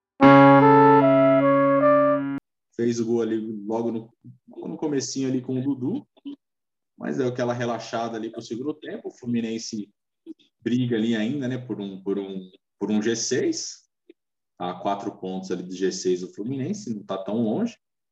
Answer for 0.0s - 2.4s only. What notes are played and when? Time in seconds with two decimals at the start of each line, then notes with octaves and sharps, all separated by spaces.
0.22 C#3 C#4
0.62 A4
1.02 E5
1.41 C#5
1.81 D5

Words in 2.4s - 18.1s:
fez o gol ali logo no, logo no comecinho ali com o Dudu, mas deu aquela relaxada ali para o segundo tempo. O Fluminense briga ali ainda, né, por um, por um, por um G6, a quatro pontos ali do G6 do Fluminense, não está tão longe.